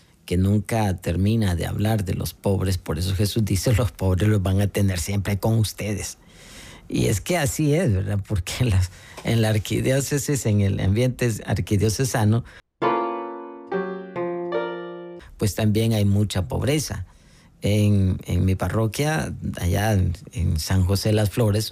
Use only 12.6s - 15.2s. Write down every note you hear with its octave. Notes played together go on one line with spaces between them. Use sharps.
A#3 C#4 E4 F4 A4 B4
F#3 G4
F3
A#4 D5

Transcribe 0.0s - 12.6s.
que nunca termina de hablar de los pobres, por eso Jesús dice, los pobres los van a tener siempre con ustedes. Y es que así es, ¿verdad? Porque en, las, en la arquidiócesis, en el ambiente arquidiocesano,